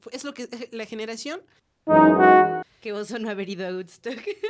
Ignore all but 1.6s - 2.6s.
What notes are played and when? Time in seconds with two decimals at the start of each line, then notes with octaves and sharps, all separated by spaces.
1.89 F#2 E3 G#3 D#4
2.19 F#4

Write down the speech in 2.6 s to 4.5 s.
Qué oso no haber ido a Woodstock.